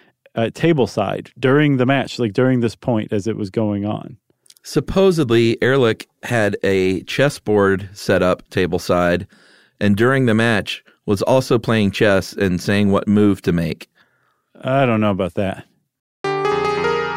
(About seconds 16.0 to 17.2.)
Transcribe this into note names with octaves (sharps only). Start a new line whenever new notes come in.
D3 G4
G#4
F2
G#4
F2
A#4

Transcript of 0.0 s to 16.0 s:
at tableside during the match, like during this point as it was going on. Supposedly, Ehrlich had a chessboard set up tableside, and during the match was also playing chess and saying what move to make. I don't know about that.